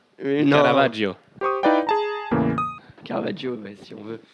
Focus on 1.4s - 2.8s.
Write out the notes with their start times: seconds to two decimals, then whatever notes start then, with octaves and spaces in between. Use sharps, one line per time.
1.41 G4 C5 C#6 D#6
1.63 D#4 E4 B4 D5 F5 G5
1.87 G#4 A5 A#5
2.31 E2 A2 C#3 E3 A#3
2.58 D#6